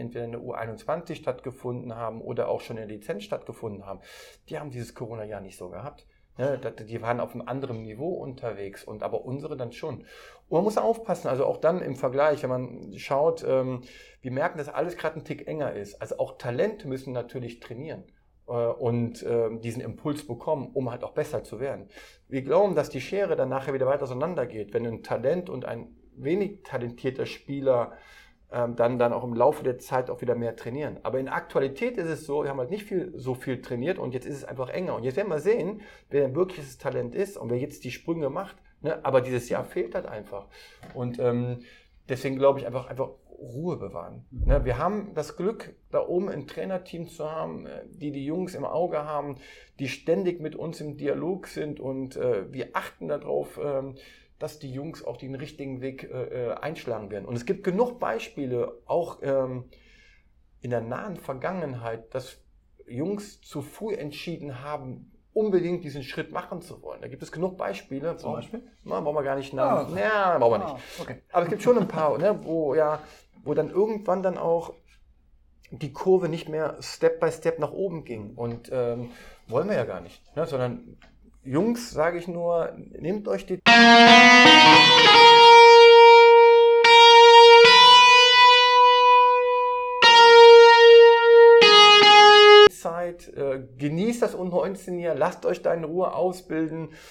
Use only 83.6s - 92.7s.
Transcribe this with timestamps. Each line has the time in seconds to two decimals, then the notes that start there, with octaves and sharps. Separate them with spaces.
83.67 A#3
84.07 B3
84.46 D#4
84.66 A#4
84.73 B4
84.99 A#4
85.07 G#4
85.15 A#4
86.85 A#4
87.65 B4
90.03 A#4
91.62 G#4
92.03 G#4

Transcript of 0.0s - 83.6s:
entweder in der U21 stattgefunden haben oder auch schon in der Lizenz stattgefunden haben. Die haben dieses Corona-Jahr nicht so gehabt. Ne, die waren auf einem anderen Niveau unterwegs und aber unsere dann schon. Und man muss aufpassen, also auch dann im Vergleich, wenn man schaut, ähm, wir merken, dass alles gerade ein Tick enger ist. Also auch Talente müssen natürlich trainieren und äh, diesen Impuls bekommen, um halt auch besser zu werden. Wir glauben, dass die Schere dann nachher wieder weiter auseinandergeht, wenn ein Talent und ein wenig talentierter Spieler ähm, dann, dann auch im Laufe der Zeit auch wieder mehr trainieren. Aber in Aktualität ist es so, wir haben halt nicht viel, so viel trainiert und jetzt ist es einfach enger. Und jetzt werden wir sehen, wer ein wirkliches Talent ist und wer jetzt die Sprünge macht. Ne? Aber dieses Jahr fehlt halt einfach. Und ähm, deswegen glaube ich einfach, einfach Ruhe bewahren. Ne? Wir haben das Glück, da oben ein Trainerteam zu haben, äh, die die Jungs im Auge haben, die ständig mit uns im Dialog sind und äh, wir achten darauf, ähm, dass die Jungs auch den richtigen Weg äh, äh, einschlagen werden. Und es gibt genug Beispiele, auch ähm, in der nahen Vergangenheit, dass Jungs zu früh entschieden haben, unbedingt diesen Schritt machen zu wollen. Da gibt es genug Beispiele. Zum Beispiel? Na, brauchen wir gar nicht. Ah, ja, brauchen wir nicht. Ah, okay. Aber es gibt schon ein paar, ne, wo ja, wo dann irgendwann dann auch die Kurve nicht mehr Step by Step nach oben ging. Und ähm, wollen wir ja gar nicht. Ne, sondern Jungs, sage ich nur, nehmt euch die